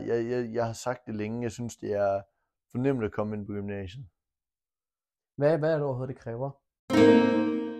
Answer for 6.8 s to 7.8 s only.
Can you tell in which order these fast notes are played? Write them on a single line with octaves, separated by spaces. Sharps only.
C4 D#4 A#3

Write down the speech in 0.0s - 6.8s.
jeg, jeg, jeg har sagt det længe, jeg synes, det er fornemt at komme ind på gymnasiet. Hvad, hvad er det overhovedet, det kræver?